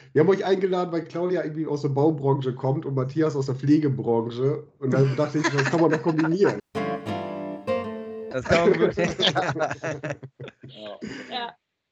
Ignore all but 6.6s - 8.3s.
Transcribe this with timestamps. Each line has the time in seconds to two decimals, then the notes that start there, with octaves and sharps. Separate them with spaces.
6.75 D3 F3 G3 C#4 E4 F5
7.06 E3 G3 B3 D4 F4
7.67 F#2 A#3 C5
7.84 A3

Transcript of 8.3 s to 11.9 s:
Das kann man wirklich. Ja. Ja.